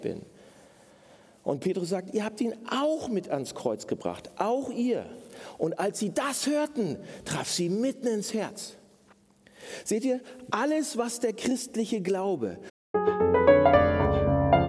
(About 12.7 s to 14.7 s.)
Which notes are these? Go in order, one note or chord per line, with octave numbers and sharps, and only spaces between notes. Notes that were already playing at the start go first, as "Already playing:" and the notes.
F#3 G#4
G#4
F2 A4
B4
D3 C#5
F5
F1 D5
C#2
C#3
F3 F5